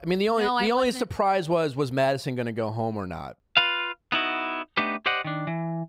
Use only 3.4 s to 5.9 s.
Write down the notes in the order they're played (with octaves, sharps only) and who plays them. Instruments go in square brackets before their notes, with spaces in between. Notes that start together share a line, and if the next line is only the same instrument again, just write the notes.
[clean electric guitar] F4 B4 F5
B3 D#4 E4 F#4
A3 B3 D4 D#4 G4 B4
G4 C5 D5 D#5 F#5
D#3 D4
E3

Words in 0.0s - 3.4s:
I mean, the only No, the only wasn't. surprise was was Madison going to go home or not?